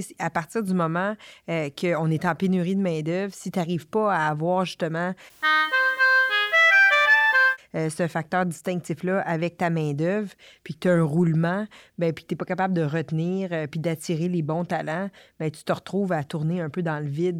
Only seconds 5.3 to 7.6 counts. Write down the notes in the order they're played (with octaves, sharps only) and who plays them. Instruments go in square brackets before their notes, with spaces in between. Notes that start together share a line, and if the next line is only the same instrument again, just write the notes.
[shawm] D#4
C5
C5
G#4
E5
G5
D5
A5
C5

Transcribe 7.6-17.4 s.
ce facteur distinctif-là avec ta main-d'œuvre, puis que tu as un roulement, ben, puis tu n'es pas capable de retenir, puis d'attirer les bons talents, ben, tu te retrouves à tourner un peu dans le vide.